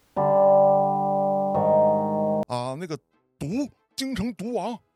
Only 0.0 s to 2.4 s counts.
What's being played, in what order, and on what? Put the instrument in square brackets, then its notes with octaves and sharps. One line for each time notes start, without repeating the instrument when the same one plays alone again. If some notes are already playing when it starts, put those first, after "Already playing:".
[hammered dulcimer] D3 G3
G#2 D#3 C#6